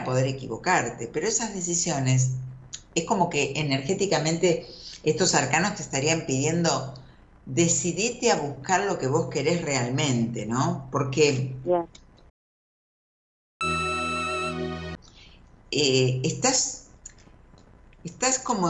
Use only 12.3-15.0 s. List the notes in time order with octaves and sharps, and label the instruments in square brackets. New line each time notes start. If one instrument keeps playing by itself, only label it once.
[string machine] E2 F#4 D#5 [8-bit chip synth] E6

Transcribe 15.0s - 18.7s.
eh, estás, estás como